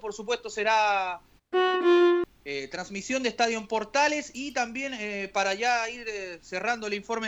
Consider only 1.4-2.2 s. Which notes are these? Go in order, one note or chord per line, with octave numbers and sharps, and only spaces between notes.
F#4
F4